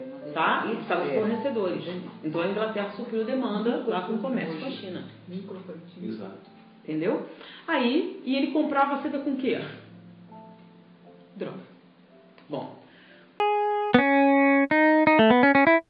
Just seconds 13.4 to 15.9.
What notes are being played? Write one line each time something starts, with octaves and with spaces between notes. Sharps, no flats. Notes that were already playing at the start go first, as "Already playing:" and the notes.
Already playing: G#4
B3
C#4
D#4
D#4
A3
B3
C#4
C#4
E4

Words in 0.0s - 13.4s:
tá? E estavam os fornecedores. Então a Inglaterra supriu demanda lá com o comércio com a China. Exato. Entendeu? Aí, e ele comprava seda com o quê? Droga. Bom,